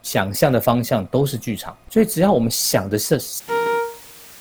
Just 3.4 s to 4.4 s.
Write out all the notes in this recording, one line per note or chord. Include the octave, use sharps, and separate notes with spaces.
A#4